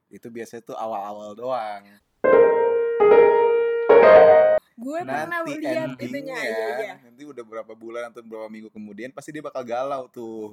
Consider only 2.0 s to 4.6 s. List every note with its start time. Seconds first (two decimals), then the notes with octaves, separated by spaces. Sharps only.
2.24 C5
2.33 A#4
3.00 G#4
3.11 A#4
3.89 A#4 C#5
4.02 C5 D#5
4.16 D#5 F#5